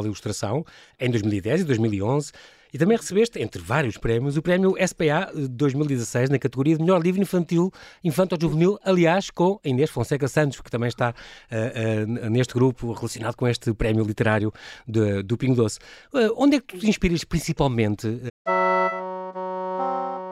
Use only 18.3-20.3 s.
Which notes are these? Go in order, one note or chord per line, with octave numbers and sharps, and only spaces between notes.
F#3 E5
F#3
F#3
C4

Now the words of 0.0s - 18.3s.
de Ilustração em 2010 e 2011. E também recebeste, entre vários prémios, o prémio SPA 2016 na categoria de melhor livro infantil, infanto-juvenil, aliás, com Inês Fonseca Santos, que também está uh, uh, neste grupo relacionado com este prémio literário de, do Pingo Doce. Uh, onde é que tu te inspiras principalmente,